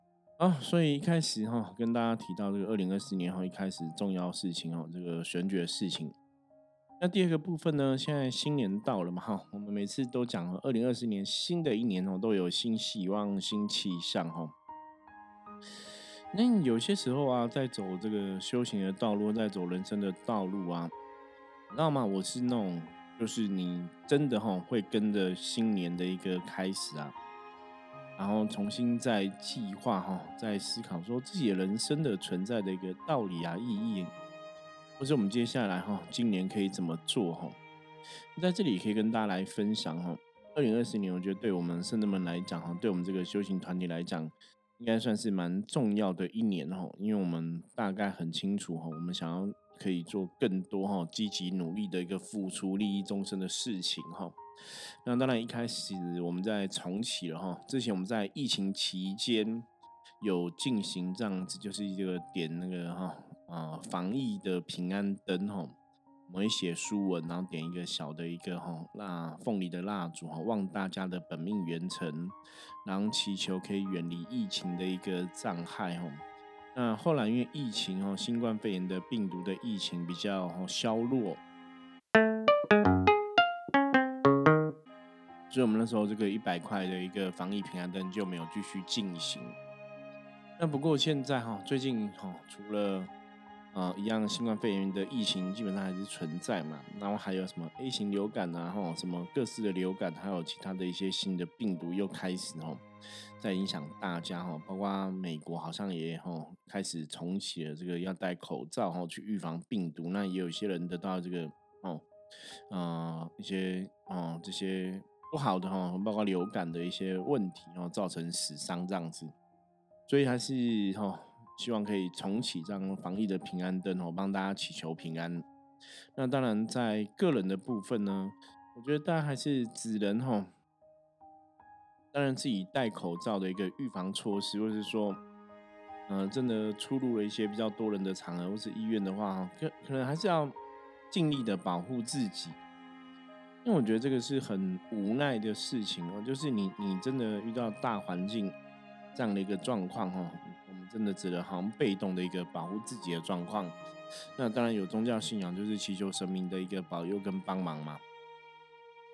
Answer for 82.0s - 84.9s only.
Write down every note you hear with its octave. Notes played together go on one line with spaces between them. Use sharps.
A3
D5
G#3
F#2
G#4
F5
C#4
C4
C#3
D#3